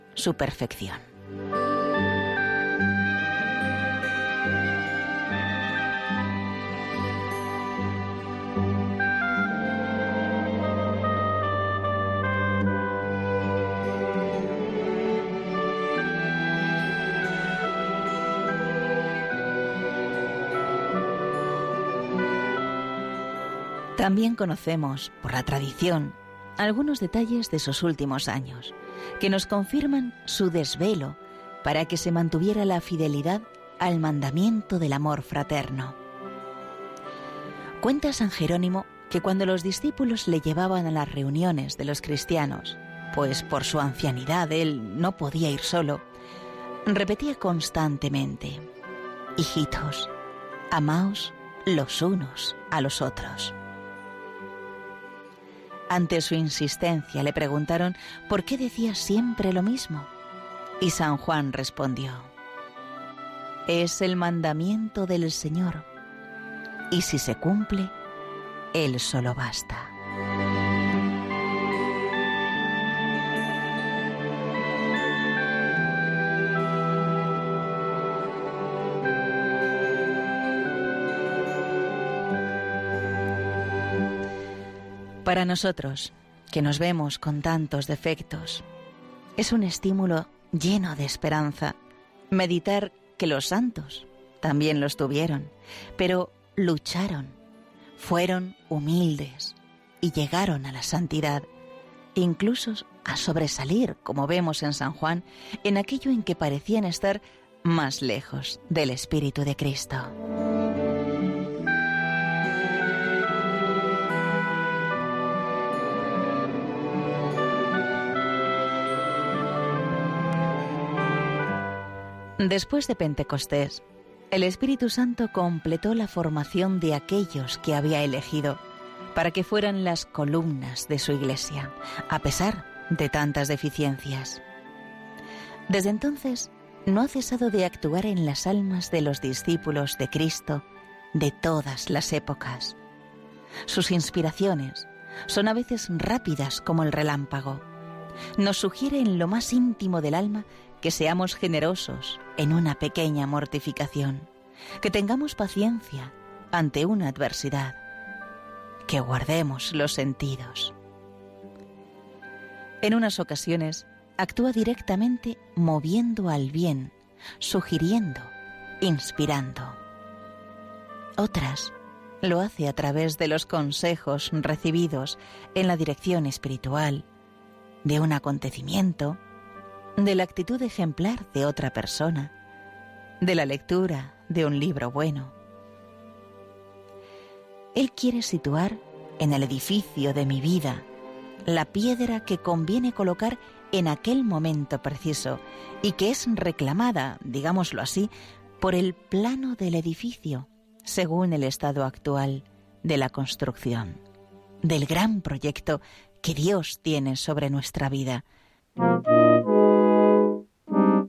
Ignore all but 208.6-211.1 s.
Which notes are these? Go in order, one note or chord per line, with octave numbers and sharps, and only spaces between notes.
B2 F3 G#3 A#3
A#2 D4 E4 D#5
G#3 D#4 F#4 G#4 B4
G3 G#3 C4 D4 D#4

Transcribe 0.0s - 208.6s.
su perfección. También conocemos, por la tradición, algunos detalles de sus últimos años, que nos confirman su desvelo para que se mantuviera la fidelidad al mandamiento del amor fraterno. Cuenta San Jerónimo que cuando los discípulos le llevaban a las reuniones de los cristianos, pues por su ancianidad él no podía ir solo, repetía constantemente, Hijitos, amaos los unos a los otros. Ante su insistencia le preguntaron por qué decía siempre lo mismo. Y San Juan respondió, es el mandamiento del Señor, y si se cumple, Él solo basta. Para nosotros, que nos vemos con tantos defectos, es un estímulo lleno de esperanza meditar que los santos también los tuvieron, pero lucharon, fueron humildes y llegaron a la santidad, incluso a sobresalir, como vemos en San Juan, en aquello en que parecían estar más lejos del Espíritu de Cristo. Después de Pentecostés, el Espíritu Santo completó la formación de aquellos que había elegido para que fueran las columnas de su iglesia, a pesar de tantas deficiencias. Desde entonces, no ha cesado de actuar en las almas de los discípulos de Cristo de todas las épocas. Sus inspiraciones son a veces rápidas como el relámpago. Nos sugiere en lo más íntimo del alma que seamos generosos en una pequeña mortificación, que tengamos paciencia ante una adversidad, que guardemos los sentidos. En unas ocasiones actúa directamente moviendo al bien, sugiriendo, inspirando. Otras lo hace a través de los consejos recibidos en la dirección espiritual, de un acontecimiento, de la actitud ejemplar de otra persona, de la lectura de un libro bueno. Él quiere situar en el edificio de mi vida la piedra que conviene colocar en aquel momento preciso y que es reclamada, digámoslo así, por el plano del edificio, según el estado actual de la construcción, del gran proyecto que Dios tiene sobre nuestra vida,